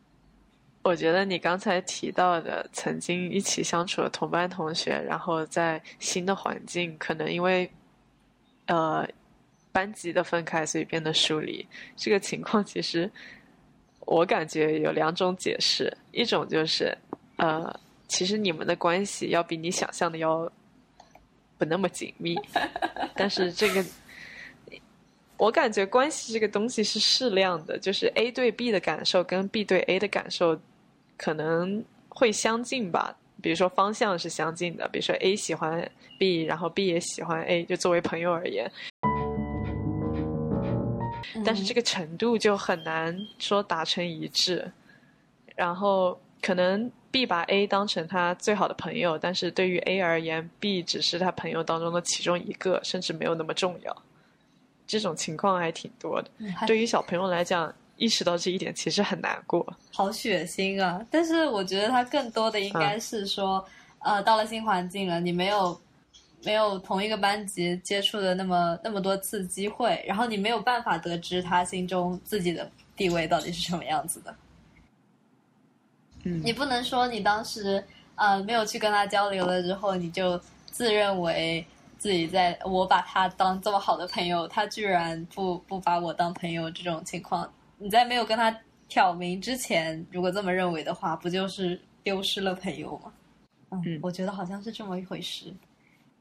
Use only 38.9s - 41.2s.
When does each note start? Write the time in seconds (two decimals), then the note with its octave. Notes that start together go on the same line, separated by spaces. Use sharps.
39.03 D2 B5
39.20 D3
39.37 D2
39.53 G#1
39.69 G#1
39.86 D#3
40.02 D#2
40.18 D#3
40.35 D#2
40.51 B1
40.67 A#2
40.84 B1
41.00 A#5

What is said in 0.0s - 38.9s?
我觉得你刚才提到的曾经一起相处的同班同学，然后在新的环境，可能因为呃班级的分开，所以变得疏离。这个情况其实我感觉有两种解释，一种就是呃，其实你们的关系要比你想象的要不那么紧密，但是这个。我感觉关系这个东西是适量的，就是 A 对 B 的感受跟 B 对 A 的感受 可能会相近吧。比如说方向是相近的，比如说 A 喜欢 B，然后 B 也喜欢 A，就作为朋友而言，